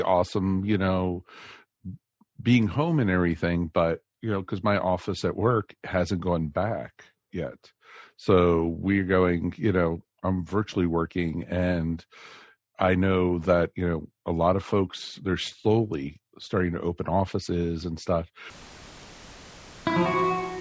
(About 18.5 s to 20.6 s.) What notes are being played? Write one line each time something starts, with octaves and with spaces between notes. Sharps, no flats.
E4
F3
F#4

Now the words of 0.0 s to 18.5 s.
awesome you know being home and everything but you know because my office at work hasn't gone back yet. So we're going you know i'm virtually working and I know that you know a lot of folks they're slowly starting to open offices and stuff.